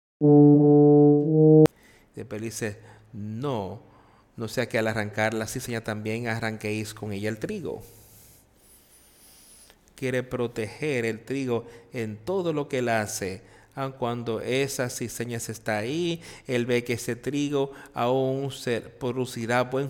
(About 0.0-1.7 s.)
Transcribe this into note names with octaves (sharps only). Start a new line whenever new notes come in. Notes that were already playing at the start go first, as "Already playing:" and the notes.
D3
D3
D#3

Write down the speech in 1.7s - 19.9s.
Después dice, no, no sea que al arrancar la cizaña también arranquéis con ella el trigo quiere proteger el trigo en todo lo que él hace. Aun cuando esa cizaña está ahí, él ve que ese trigo aún se producirá buen